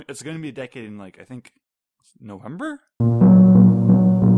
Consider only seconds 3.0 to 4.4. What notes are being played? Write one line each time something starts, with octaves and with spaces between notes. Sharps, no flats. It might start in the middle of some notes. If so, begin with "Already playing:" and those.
Already playing: A#2
F#3
A#2
F#3
A#2